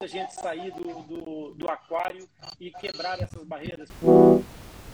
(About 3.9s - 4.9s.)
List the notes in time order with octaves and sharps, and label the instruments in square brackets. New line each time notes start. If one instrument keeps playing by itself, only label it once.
[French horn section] E3 G3 B3 F#4